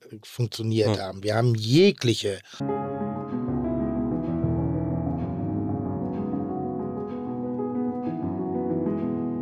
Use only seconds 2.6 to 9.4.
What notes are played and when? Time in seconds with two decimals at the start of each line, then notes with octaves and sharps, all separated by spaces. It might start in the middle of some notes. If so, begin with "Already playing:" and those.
Already playing: C#3 G#3 C#4
2.69 G#4
2.84 C#4
3.00 G#3
3.16 G#3
3.32 B2
3.48 C#2
3.64 E4
3.80 G#3
3.95 B2
4.11 E3
4.27 E2
4.43 E1
4.58 C#4
4.74 E3
4.90 E2
5.06 C#3
5.22 F#2
5.38 G#1
5.53 G#3
5.69 C#3
5.85 F#2
6.01 B3
6.17 G#3
6.33 C#3
6.49 F#4
6.64 B3
6.79 G#3
6.96 G#4
7.11 B3
7.27 B2
7.43 B4
7.59 G#4
7.75 B3
7.91 B3
8.06 E3
8.22 F#2
8.38 F#4
8.54 B3
8.70 E3
8.86 G#3
9.01 B2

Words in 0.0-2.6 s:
funktioniert haben. Wir haben jegliche